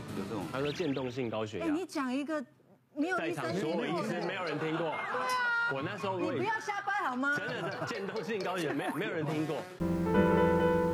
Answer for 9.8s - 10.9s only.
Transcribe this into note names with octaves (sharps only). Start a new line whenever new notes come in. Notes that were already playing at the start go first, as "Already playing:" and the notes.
Already playing: F2 E3 G3 C5
A4
F2 E3 G3 B4
A4
B4
B4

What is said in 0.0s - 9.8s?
这种，他说渐冻性高血压。你讲一个没有在场所有医生没有人听过，对啊，我那时候你不要瞎掰好吗？真的是渐冻性高血压，没没有人听过。